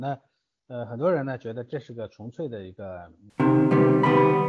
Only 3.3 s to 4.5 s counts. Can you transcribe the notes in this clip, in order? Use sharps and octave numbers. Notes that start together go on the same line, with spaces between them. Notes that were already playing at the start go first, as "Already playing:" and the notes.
C3 D#3
C3 D#3 G3 B3
C3 D#3 G3 B3 B5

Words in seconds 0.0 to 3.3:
那呃，很多人呢觉得这是个纯粹的一个